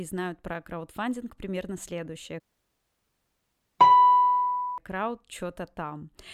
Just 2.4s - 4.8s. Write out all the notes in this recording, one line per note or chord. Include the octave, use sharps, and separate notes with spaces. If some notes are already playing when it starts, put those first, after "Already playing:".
B5